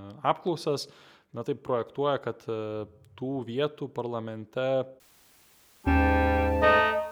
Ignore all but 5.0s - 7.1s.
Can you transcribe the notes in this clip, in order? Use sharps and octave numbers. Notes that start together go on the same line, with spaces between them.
D#2 G#2 G3 C#4 A5 E7
A3 D#5 A#5